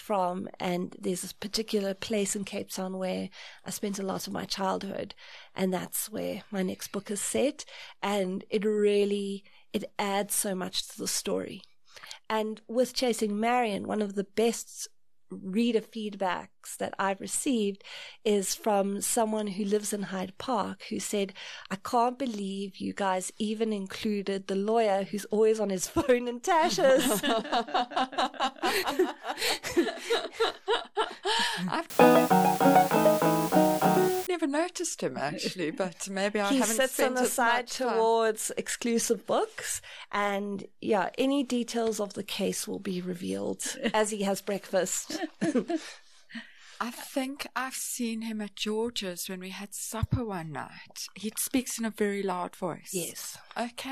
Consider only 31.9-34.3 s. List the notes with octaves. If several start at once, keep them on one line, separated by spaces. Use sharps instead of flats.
E3 B3 D#4 G#5
E5
D#3 F#3
G#5
D#3 F#3 C#4
F#5
E3 A3 D#4
D#5
E3 A3 D#4
D#3 F#3 D#4
D#3 F#3 A3 D#4 G#4
F#4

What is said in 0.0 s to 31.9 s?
from. And there's this particular place in Cape Town where I spent a lot of my childhood, and that's where my next book is set. And it really it adds so much to the story. And with Chasing Marian, one of the best reader feedbacks that I've received is from someone who lives in Hyde Park who said, I can't believe you guys even included the lawyer who's always on his phone in Tasha's. I've